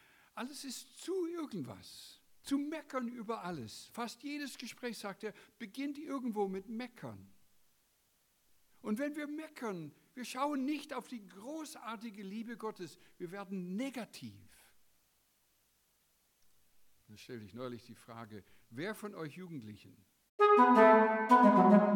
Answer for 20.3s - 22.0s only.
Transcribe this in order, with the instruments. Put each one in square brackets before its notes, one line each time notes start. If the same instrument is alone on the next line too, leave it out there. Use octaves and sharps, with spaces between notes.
[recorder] G#4
B3
A3
B3
G#3
F#3
G#3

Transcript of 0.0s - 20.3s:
alles ist zu irgendwas. Zu meckern über alles. Fast jedes Gespräch, sagt er, beginnt irgendwo mit Meckern. Und wenn wir meckern, wir schauen nicht auf die großartige Liebe Gottes, wir werden negativ. Dann stelle ich neulich die Frage, wer von euch Jugendlichen,